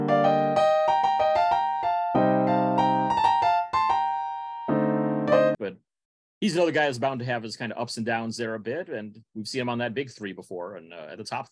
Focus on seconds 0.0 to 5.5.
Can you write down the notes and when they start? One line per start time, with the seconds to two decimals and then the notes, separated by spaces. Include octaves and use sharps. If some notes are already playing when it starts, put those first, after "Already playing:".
Already playing: D3 G3 A#3
0.08 D5 F5
0.24 D#5 G5
0.56 D#5 G5
0.88 G5 A#5
1.03 G5 A#5
1.19 D#5 G5
1.35 F5 A5
1.51 G5 A#5
1.83 F5 A5
2.14 C3 G3 C4 D#4 D#5 G5
2.47 F5 A5
2.78 G5 A#5
3.10 A#5
3.17 A5
3.24 G5 A#5
3.42 F5 A5
3.73 A5 C6
3.89 G5 A#5
4.68 D3 A3 C4 D#4
5.28 D5
5.32 C5 D#5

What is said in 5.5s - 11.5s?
But he's another guy that's bound to have his kind of ups and downs there a bit, and we've seen him on that big three before and uh, at the top